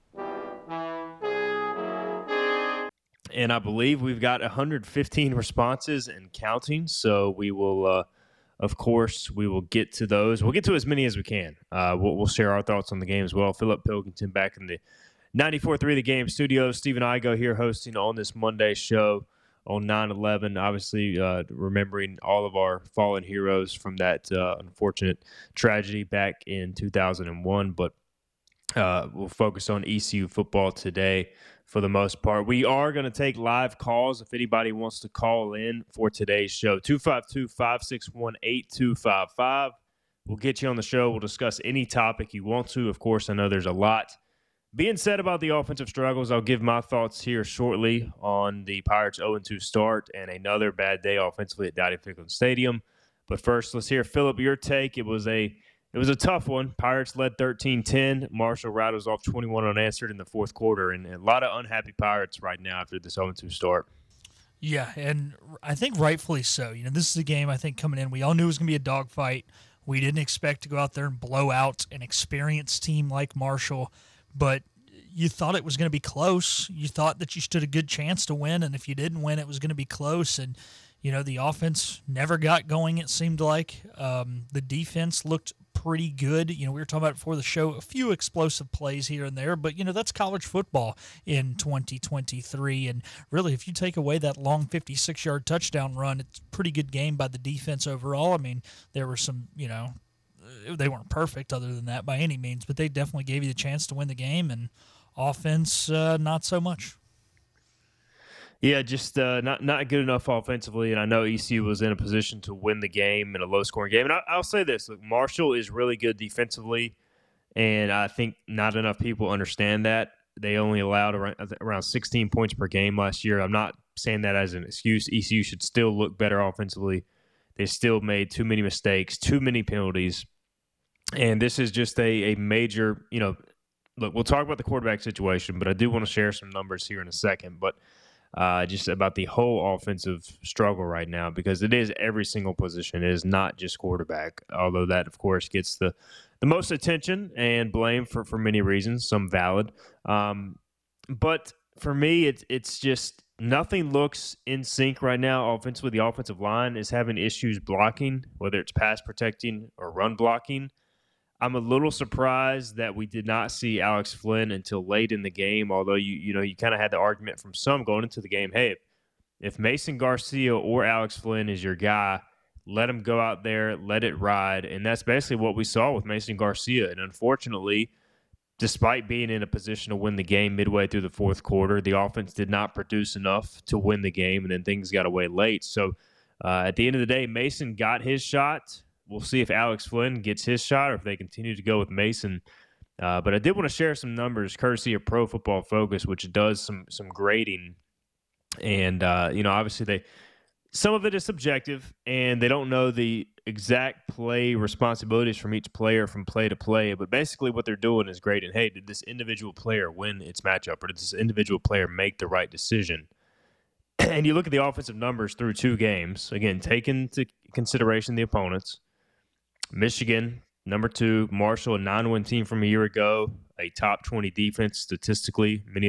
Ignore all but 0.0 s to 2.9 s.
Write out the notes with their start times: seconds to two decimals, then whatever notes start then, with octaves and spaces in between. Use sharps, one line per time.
0.16 G#1 E2 B2 E3 G3 G4
0.68 E3
1.21 C2 G#4
1.73 G#1 F#3 A#3 E4 G#4
2.27 C4 D4 D#4 G#4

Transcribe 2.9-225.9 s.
and I believe we've got 115 responses and counting. So we will, uh, of course, we will get to those. We'll get to as many as we can. Uh, we'll, we'll, share our thoughts on the game as well. Philip Pilkington back in the 94.3 The Game studio. Stephen Igo here hosting on this Monday show on 9-11 obviously uh, remembering all of our fallen heroes from that uh, unfortunate tragedy back in 2001 but uh, we'll focus on ecu football today for the most part. We are going to take live calls if anybody wants to call in for today's show. 252 561 8255. We'll get you on the show. We'll discuss any topic you want to. Of course, I know there's a lot being said about the offensive struggles. I'll give my thoughts here shortly on the Pirates 0 2 start and another bad day offensively at Dowdy Ficklen Stadium. But first, let's hear Philip your take. It was a it was a tough one. Pirates led 13 10. Marshall rattles off 21 unanswered in the fourth quarter, and a lot of unhappy Pirates right now after this 0 2 start. Yeah, and I think rightfully so. You know, this is a game I think coming in, we all knew it was going to be a dogfight. We didn't expect to go out there and blow out an experienced team like Marshall, but you thought it was going to be close. You thought that you stood a good chance to win, and if you didn't win, it was going to be close. And you know, the offense never got going. It seemed like um, the defense looked pretty good. You know, we were talking about before the show a few explosive plays here and there, but you know that's college football in 2023. And really, if you take away that long 56 yard touchdown run, it's a pretty good game by the defense overall. I mean, there were some, you know, they weren't perfect other than that by any means, but they definitely gave you the chance to win the game. And offense, uh, not so much. Yeah, just uh, not not good enough offensively, and I know ECU was in a position to win the game in a low scoring game. And I, will say this: look, Marshall is really good defensively, and I think not enough people understand that. They only allowed around, around 16 points per game last year. I'm not saying that as an excuse. ECU should still look better offensively. They still made too many mistakes, too many penalties, and this is just a, a major. You know, look, we'll talk about the quarterback situation, but I do want to share some numbers here in a second, but uh, just about the whole offensive struggle right now because it is every single position. It is not just quarterback, although that, of course, gets the, the most attention and blame for, for many reasons, some valid. Um, but for me, it's it's just nothing looks in sync right now. Offensively, the offensive line is having issues blocking, whether it's pass protecting or run blocking. I'm a little surprised that we did not see Alex Flynn until late in the game. Although you you know you kind of had the argument from some going into the game, hey, if Mason Garcia or Alex Flynn is your guy, let him go out there, let it ride, and that's basically what we saw with Mason Garcia. And unfortunately, despite being in a position to win the game midway through the fourth quarter, the offense did not produce enough to win the game, and then things got away late. So uh, at the end of the day, Mason got his shot we'll see if Alex Flynn gets his shot or if they continue to go with Mason. Uh, but I did want to share some numbers, courtesy of Pro Football Focus, which does some some grading, and uh, you know, obviously they some of it is subjective, and they don't know the exact play responsibilities from each player from play to play. But basically, what they're doing is grading. Hey, did this individual player win its matchup, or did this individual player make the right decision? and you look at the offensive numbers through two games. Again, take into consideration the opponents Michigan, number two. Marshall, a nine win team from a year ago, a top 20 defense statistically, many